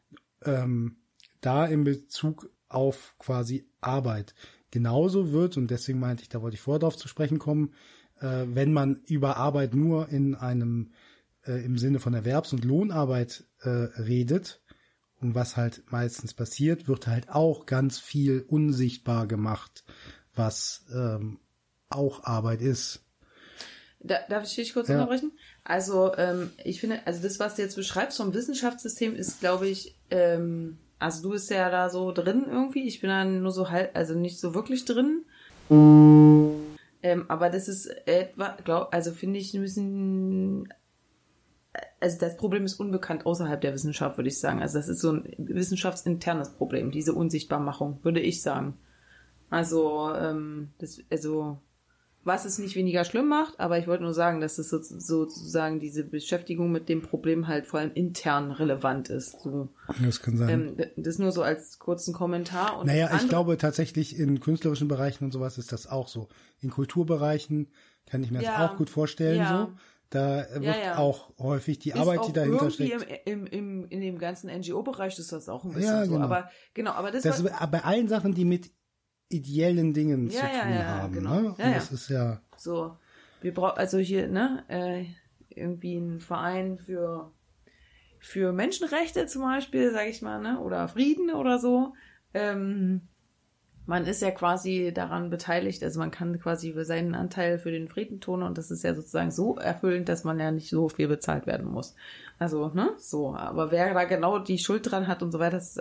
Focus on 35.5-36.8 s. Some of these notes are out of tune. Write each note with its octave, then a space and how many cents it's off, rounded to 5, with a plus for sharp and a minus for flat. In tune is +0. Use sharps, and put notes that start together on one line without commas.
D#3 -45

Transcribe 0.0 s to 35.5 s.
Ähm, da in Bezug auf quasi Arbeit. Genauso wird, und deswegen meinte ich, da wollte ich vorher drauf zu sprechen kommen, äh, wenn man über Arbeit nur in einem, äh, im Sinne von Erwerbs- und Lohnarbeit äh, redet, und was halt meistens passiert, wird halt auch ganz viel unsichtbar gemacht, was ähm, auch Arbeit ist. Da, darf ich dich kurz ja. unterbrechen? Also ähm, ich finde, also das, was du jetzt beschreibst vom Wissenschaftssystem, ist, glaube ich, ähm, also du bist ja da so drin irgendwie. Ich bin da nur so halt, also nicht so wirklich drin.